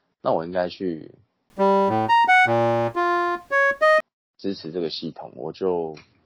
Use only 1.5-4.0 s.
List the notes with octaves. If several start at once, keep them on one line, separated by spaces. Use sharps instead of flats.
G3
A2
A#5
F#5
A#2
F4
C#5
D#5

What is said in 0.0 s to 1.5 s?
那我应该去